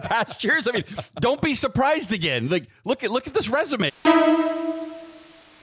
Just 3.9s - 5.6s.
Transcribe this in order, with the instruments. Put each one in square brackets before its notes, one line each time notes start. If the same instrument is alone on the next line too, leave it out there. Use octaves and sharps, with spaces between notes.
[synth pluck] D#4 E4 E5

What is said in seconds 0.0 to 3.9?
pastures? I mean, don't be surprised again. Like, look at look at this resume.